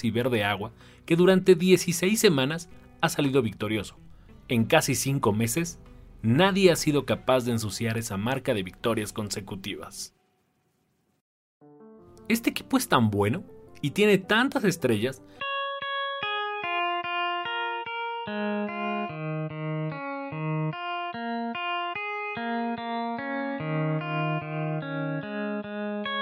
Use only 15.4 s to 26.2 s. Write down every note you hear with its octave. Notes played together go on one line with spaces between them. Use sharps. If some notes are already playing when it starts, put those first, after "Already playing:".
C#5
C#5
G#4
F4
F4
A#4
A#4
G#3
F4
D#3
D#3
C#4
D#3
F4
A#3
F4
G#4
A#3
A#3
C#4
D#3
F4
D#3
C#4
G#3
G#3
C#5